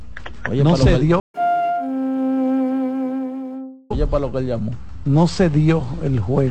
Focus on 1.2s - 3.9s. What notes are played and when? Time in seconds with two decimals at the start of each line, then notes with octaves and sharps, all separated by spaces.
1.36 F5
1.79 C4